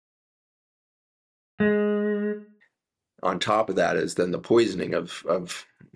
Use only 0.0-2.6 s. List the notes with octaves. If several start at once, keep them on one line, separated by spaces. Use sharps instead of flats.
G#3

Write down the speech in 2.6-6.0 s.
On top of that is then the poisoning of, of